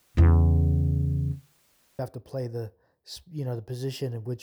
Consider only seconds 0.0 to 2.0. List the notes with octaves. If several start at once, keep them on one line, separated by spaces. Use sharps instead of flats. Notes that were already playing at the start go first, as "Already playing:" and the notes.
E2 C#3